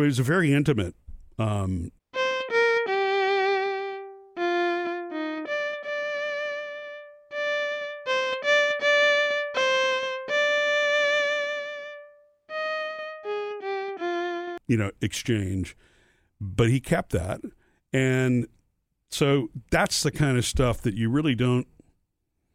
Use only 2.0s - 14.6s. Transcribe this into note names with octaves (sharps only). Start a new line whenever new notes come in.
C5
A#4
G4
F4
D#4
D5
D5
D5
C5
D5
D5
C5
D5
D#5
G#4
G4
F4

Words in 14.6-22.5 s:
you know, exchange. But he kept that, and so that's the kind of stuff that you really don't.